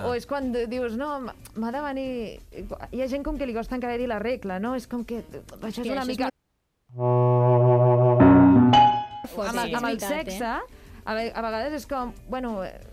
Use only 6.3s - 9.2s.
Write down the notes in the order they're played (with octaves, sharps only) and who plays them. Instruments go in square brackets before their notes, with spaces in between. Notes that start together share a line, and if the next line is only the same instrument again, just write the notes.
[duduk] B2
[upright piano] F#2
B2
G#5 F#7